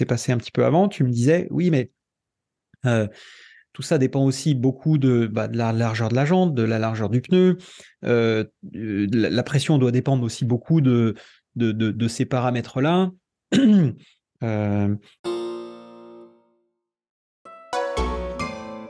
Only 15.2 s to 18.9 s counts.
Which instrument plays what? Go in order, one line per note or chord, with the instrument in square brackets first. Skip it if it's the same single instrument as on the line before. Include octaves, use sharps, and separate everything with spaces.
[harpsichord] A#2 F3 A4 A5 A#5 C6
[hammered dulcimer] E5
[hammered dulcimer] E4 C#5 A#5 [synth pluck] B4 F#5
[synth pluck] B1 A4 C#6 [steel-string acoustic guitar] F3 F#3 B3
[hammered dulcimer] A2 C5 [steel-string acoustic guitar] A3 D5 [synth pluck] D6 C7 D#7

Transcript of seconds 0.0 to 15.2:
passé un petit peu avant, tu me disais, oui, mais euh, tout ça dépend aussi beaucoup de, bah, de, la largeur de la jante, de la largeur du pneu. Euh, la, pression doit dépendre aussi beaucoup de, de, de, ces paramètres-là. euh,